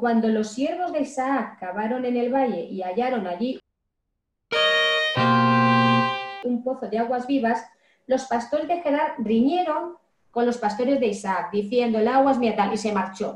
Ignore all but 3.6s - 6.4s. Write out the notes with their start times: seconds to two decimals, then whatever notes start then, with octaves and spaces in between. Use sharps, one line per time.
4.52 A#4 C#5 D#5
5.17 B2 A#3 G4 C5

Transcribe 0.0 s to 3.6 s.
cuando los siervos de Isaac cavaron en el valle y hallaron allí